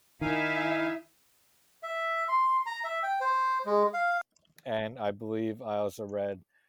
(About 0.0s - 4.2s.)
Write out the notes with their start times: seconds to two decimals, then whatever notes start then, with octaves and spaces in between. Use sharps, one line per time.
0.21 D#3 D#4 E4 E5 F5 G#5
1.83 E5
2.29 C6
2.66 A#5
2.84 E5
3.03 G5
3.21 C5
3.66 G#3
3.94 F5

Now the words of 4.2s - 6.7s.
and I believe I also read